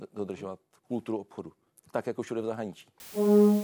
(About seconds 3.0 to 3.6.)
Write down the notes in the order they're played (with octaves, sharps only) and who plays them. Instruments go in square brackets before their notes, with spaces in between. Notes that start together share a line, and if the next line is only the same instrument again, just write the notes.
[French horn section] G#3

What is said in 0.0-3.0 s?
dodržovat kulturu obchodu tak jako všude v zahraničí.